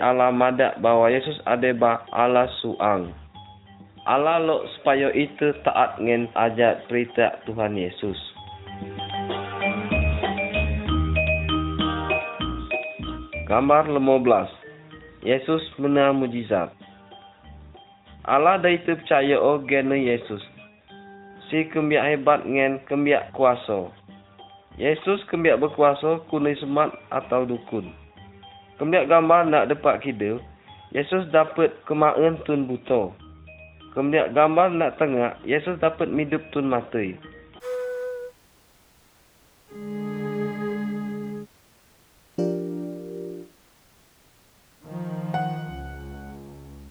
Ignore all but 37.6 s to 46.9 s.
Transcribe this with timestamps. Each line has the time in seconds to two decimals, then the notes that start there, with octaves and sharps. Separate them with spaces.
37.61 B4
39.70 D3 G#3 G#4
42.38 F3 D4 F4 G4 A#4 D5
44.86 D#3 F3
45.34 F#5
45.73 C#2